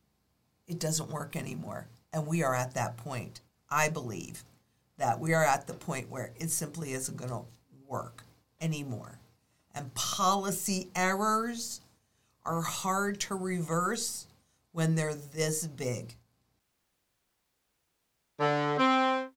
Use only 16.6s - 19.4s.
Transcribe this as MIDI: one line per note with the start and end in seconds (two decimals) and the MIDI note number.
18.40 18.74 50
18.78 19.23 60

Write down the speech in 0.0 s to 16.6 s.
it doesn't work anymore and we are at that point i believe that we are at the point where it simply isn't going to work anymore and policy errors are hard to reverse when they're this big.